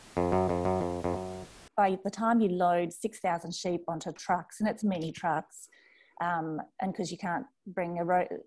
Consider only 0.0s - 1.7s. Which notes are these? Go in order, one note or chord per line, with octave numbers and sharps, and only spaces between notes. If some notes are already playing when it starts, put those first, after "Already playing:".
F2
F#2
F2
F#2
F2
F2
F#2